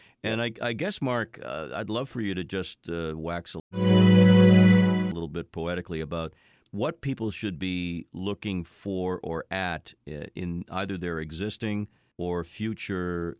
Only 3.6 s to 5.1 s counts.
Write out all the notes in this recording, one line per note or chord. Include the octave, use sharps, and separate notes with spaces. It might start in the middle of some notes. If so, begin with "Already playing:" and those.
G#2 F#3 B4 B5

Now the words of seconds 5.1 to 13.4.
little bit poetically about what people should be looking for or at uh, in either their existing or future